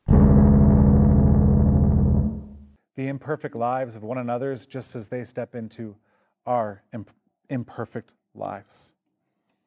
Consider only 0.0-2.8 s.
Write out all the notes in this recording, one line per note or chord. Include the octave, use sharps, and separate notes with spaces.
F1 D2 G#3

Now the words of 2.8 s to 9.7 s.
the imperfect lives of one another's just as they step into our imperfect lives.